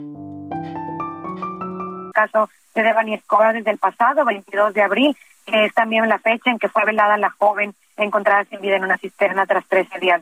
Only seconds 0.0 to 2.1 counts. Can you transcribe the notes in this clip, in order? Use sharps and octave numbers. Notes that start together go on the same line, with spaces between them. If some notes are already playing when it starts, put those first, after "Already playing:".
Already playing: D3
G2
E3 G5
A5
E3
D6
F#3 C#6
D6
F#3 E6
D6